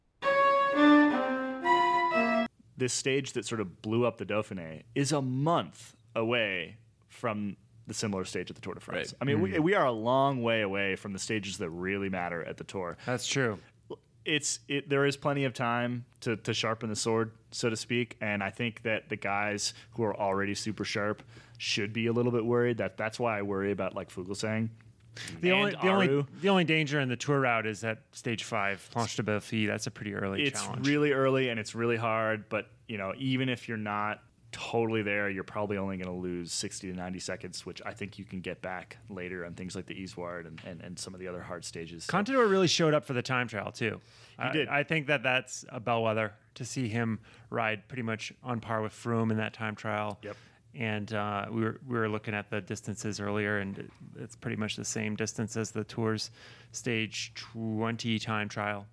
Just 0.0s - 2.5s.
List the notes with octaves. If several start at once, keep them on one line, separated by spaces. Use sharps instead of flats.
C#5
D4
C4
F4 B5
A#3 E5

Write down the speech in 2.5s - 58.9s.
this stage that sort of blew up the Dauphiné, is a month away from the similar stage at the Tour de France. Right. I mean, we, we are a long way away from the stages that really matter at the Tour That's true. It's it there is plenty of time to, to sharpen the sword, so to speak. And I think that the guys who are already super sharp should be a little bit worried. That that's why I worry about like Fuglsang. The only the only the only danger in the tour route is that stage five, Planche de Belfi. That's a pretty early It's challenge. really early and it's really hard, but you know, even if you're not totally there, you're probably only going to lose 60 to 90 seconds, which I think you can get back later on things like the Izoard and, and, and some of the other hard stages. So- Contador really showed up for the time trial too. He did. I think that that's a bellwether to see him ride pretty much on par with Froome in that time trial. Yep. And uh, we were we were looking at the distances earlier, and it's pretty much the same distance as the tour's stage twenty time trial.